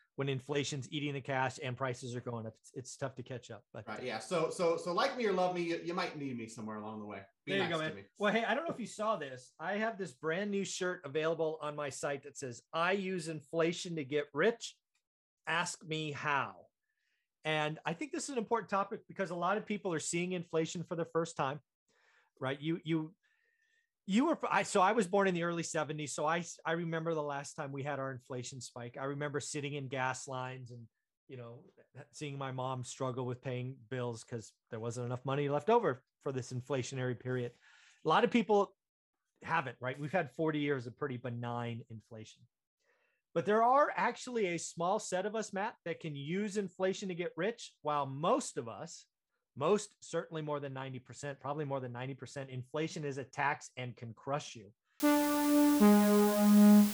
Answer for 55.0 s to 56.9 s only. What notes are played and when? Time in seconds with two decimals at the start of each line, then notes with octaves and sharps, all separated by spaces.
55.02 D4
55.80 G#3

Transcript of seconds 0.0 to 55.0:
when inflation's eating the cash and prices are going up. It's, it's tough to catch up. But right, yeah. So so so like me or love me, you, you might need me somewhere along the way. Be there you nice go, man. Well, hey, I don't know if you saw this. I have this brand new shirt available on my site that says "I use inflation to get rich." Ask me how. And I think this is an important topic because a lot of people are seeing inflation for the first time, right? You you you were I so I was born in the early 70s. So I I remember the last time we had our inflation spike. I remember sitting in gas lines and you know seeing my mom struggle with paying bills because there wasn't enough money left over for this inflationary period. A lot of people haven't, right? We've had 40 years of pretty benign inflation. But there are actually a small set of us, Matt, that can use inflation to get rich, while most of us most certainly more than 90%, probably more than 90%. Inflation is a tax and can crush you.